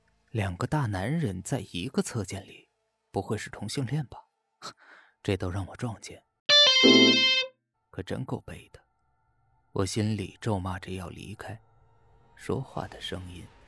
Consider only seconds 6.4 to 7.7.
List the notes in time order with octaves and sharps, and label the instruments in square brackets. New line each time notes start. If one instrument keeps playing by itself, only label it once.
[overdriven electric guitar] D5
C5
[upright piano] B2 A3 C4 E4 G4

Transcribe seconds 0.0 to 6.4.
两个大男人在一个侧间里，不会是同性恋吧？这都让我撞见，